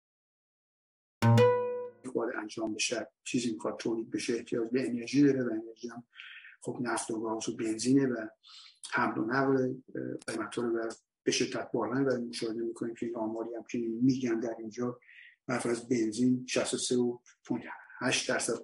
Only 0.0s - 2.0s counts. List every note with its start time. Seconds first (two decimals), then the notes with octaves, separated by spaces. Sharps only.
1.22 A#2
1.38 B4